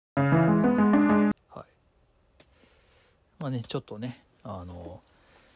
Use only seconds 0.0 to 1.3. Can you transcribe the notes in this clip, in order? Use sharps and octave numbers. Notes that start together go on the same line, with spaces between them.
C#3
E3
G#3
B3
G#3
D4
G#3